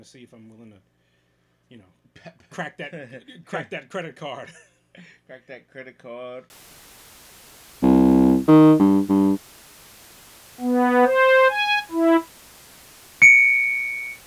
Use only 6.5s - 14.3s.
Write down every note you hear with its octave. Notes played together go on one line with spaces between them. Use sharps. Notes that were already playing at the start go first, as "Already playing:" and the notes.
C2
D#3
G2
G2
B3
C5
G#5
E4
C#7 D7